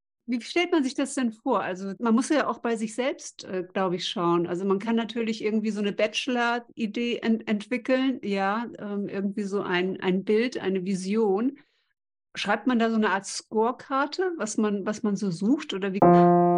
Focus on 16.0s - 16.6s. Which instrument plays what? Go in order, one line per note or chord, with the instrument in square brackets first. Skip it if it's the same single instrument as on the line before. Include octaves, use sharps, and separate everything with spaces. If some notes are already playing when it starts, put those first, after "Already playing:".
[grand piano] F3